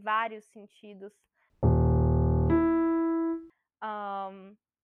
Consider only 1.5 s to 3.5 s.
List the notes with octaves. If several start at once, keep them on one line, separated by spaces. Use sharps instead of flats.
D#1
E4